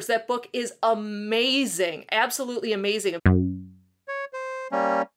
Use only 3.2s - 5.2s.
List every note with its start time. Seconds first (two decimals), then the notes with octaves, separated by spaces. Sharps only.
3.26 F#2
4.08 C#5
4.33 C5
4.72 G3 A#3 C#4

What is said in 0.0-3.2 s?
That book is amazing. Absolutely amazing.